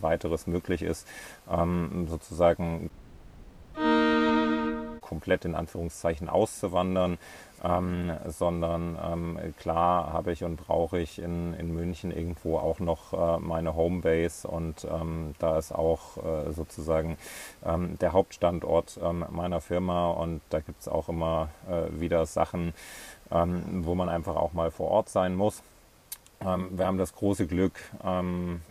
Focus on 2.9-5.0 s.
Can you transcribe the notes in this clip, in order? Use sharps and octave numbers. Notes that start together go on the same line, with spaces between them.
A#3 D#4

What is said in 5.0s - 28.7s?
komplett in Anführungszeichen auszuwandern. Ähm, sondern ähm, klar habe ich und brauche ich in, in München irgendwo auch noch äh, meine Homebase und ähm, da ist auch äh, sozusagen der Hauptstandort meiner Firma und da gibt es auch immer wieder Sachen, ähm, wo man einfach auch mal vor Ort sein muss. Ähm, wir haben das große Glück, ähm,